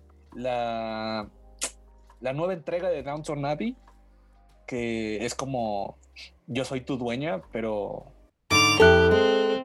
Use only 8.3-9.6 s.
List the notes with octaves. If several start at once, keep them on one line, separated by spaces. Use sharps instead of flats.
G#2 D3 D6 F7
F2 E4 G4 A4 F#6
G#3 C4